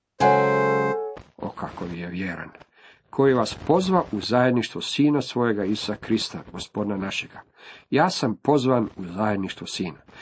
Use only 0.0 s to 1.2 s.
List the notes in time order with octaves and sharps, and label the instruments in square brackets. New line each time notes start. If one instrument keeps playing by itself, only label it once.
[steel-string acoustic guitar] C#3 F#3 G#3 [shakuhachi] A4 [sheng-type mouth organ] C5 [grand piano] C#5 F#5 G#5